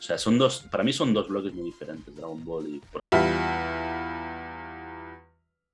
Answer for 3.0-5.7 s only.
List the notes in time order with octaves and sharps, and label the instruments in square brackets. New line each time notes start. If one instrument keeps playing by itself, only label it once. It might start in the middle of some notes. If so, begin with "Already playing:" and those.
[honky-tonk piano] E2 G3 F4 E5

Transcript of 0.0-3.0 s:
O sea, son dos, para mí son dos bloques muy diferentes, Dragon Ball y, por